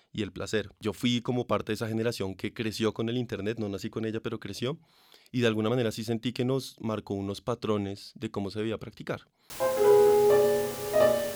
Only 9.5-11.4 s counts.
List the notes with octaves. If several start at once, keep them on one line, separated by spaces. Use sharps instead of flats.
C5
G#4
B4
G#4
D5
D#5
D5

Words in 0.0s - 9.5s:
y el placer. Yo fui como parte de esa generación que creció con el Internet, no nací con ella, pero creció, y de alguna manera sí sentí que nos marcó unos patrones de cómo se debía practicar,